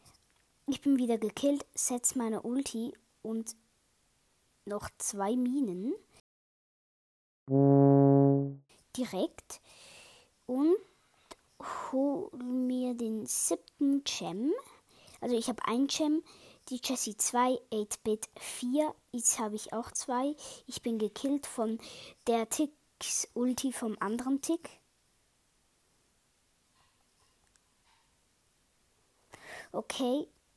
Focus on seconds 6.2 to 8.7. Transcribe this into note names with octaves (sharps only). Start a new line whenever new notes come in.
C#3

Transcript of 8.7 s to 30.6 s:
direkt und hol mir den siebten Gem. Also ich habe ein Gem, die Jessie 2, 8-Bit 4. Jetzt habe ich auch zwei. Ich bin gekillt von der Ticks Ulti vom anderen Tick. Okay,